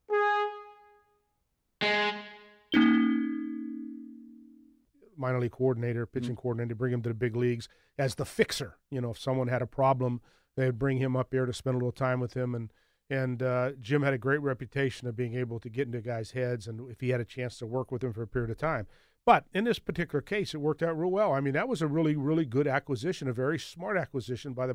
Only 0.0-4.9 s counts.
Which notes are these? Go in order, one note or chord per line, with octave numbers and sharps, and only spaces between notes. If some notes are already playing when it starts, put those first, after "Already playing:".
G#4
G#3
A#3 C#4 D#4 G7